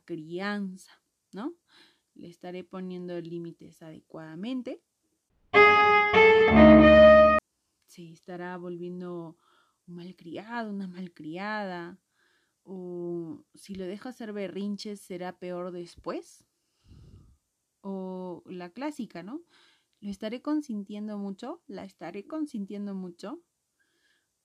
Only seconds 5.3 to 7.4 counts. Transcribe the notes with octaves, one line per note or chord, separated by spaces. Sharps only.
G#4
A4
D2 D#4
D#5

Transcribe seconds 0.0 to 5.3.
crianza, ¿no? Le estaré poniendo límites adecuadamente.